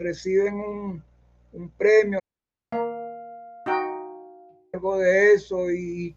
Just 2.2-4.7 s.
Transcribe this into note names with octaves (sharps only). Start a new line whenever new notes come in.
A#3 F5
D#4 F#4 G5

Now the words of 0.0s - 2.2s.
reciben un, un premio,